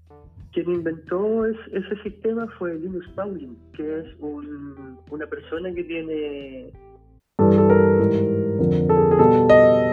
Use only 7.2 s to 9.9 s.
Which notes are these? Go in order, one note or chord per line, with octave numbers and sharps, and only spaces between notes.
G2 E3 G3 A4
A4
A#4
G#2 E3 G3
F2 D3 F3 A#4
A4
G#4
G#4
B2 G3 A4
D#5